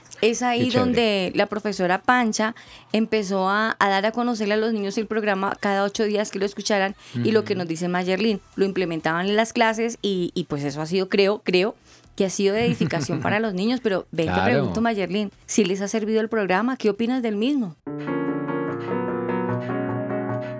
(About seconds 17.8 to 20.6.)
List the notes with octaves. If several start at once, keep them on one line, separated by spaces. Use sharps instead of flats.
D3
F3 A#3 C#4
D3
F3 A#3 C#4
A#2
F#3 B3
A#2
F#3 B3
B2
G#3 C#4 F#4
B2
G#3 C#4 F#4
B2